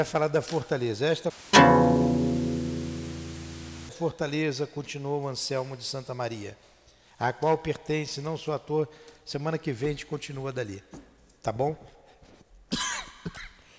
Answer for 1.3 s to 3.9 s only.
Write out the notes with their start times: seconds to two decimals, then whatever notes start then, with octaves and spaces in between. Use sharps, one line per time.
1.53 E2 C#3 F3 F#4 A5 B5